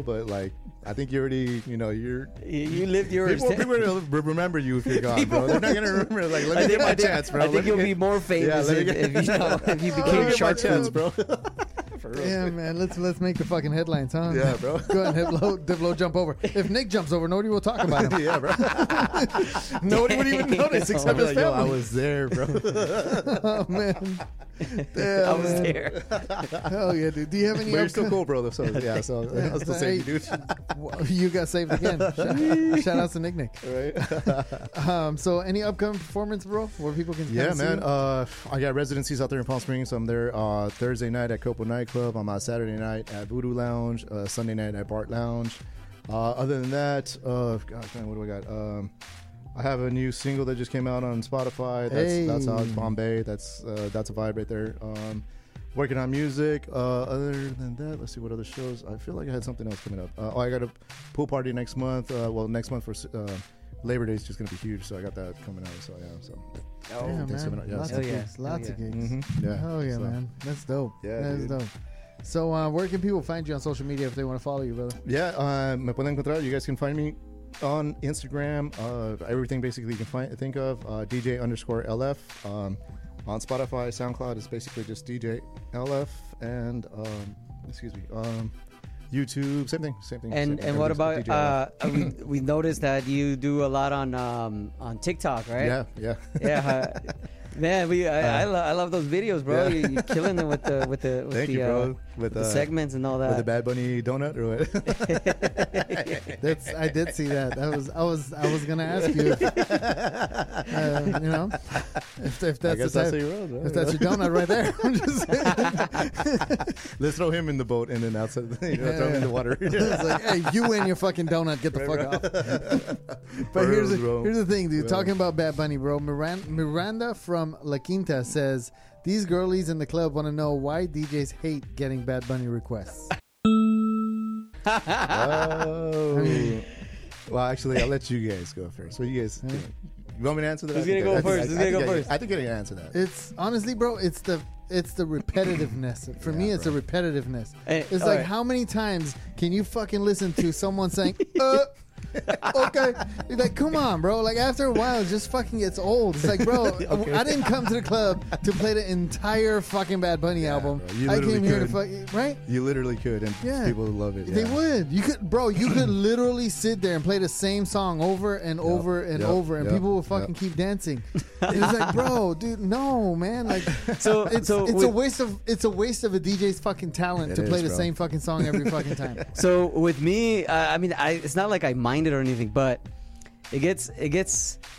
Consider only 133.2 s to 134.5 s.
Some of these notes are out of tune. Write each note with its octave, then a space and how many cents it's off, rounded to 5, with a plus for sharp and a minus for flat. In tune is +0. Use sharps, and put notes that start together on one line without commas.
A3 -5 E6 +0